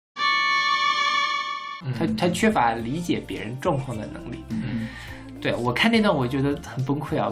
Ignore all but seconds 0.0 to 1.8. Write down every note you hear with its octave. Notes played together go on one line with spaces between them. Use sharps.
D5 C#6